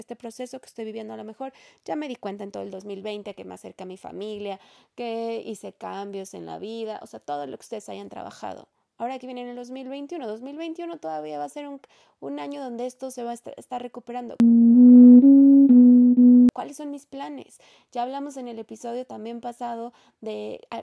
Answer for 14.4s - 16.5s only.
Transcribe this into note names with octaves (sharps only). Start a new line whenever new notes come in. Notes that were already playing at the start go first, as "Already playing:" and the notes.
Already playing: A#3
B3
C#4
B3
B3